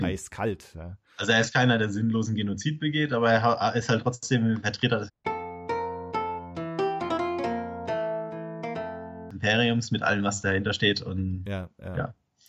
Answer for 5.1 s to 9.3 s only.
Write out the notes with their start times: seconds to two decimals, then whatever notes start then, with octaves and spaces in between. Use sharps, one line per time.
5.26 F2 A4
5.69 F2 A#4
6.13 F2 A4
6.56 E3
6.79 G4
7.01 F2 F4
7.10 E4
7.19 F4
7.38 C#4
7.44 F2 A#3
7.87 E3 A3
8.32 E3
8.63 A#3
8.75 F2 A3